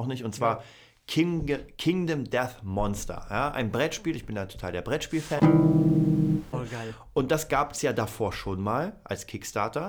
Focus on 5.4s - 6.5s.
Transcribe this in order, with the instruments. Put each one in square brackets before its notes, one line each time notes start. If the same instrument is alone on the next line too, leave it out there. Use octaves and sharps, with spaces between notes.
[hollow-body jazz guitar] C2 D#3 E3